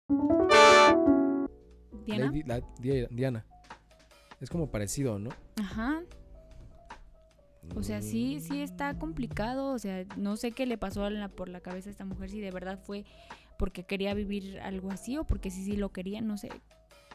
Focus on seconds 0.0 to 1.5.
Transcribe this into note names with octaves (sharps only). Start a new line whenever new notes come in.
C#4
D4
E4
F#4
A3 D4 G#4 A4 D5
F#4
E4
C#4